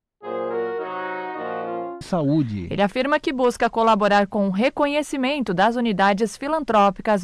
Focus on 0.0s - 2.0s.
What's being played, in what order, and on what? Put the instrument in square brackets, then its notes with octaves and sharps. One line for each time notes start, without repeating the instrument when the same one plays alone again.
[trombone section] A#2 F#3 G#4 C5
F#4 A#4
C3 F#3 D#4 F#4
A#2 F3 D#4 F#4
C#4 F4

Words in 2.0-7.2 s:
Saúde. Ele afirma que busca colaborar com o reconhecimento das unidades filantrópicas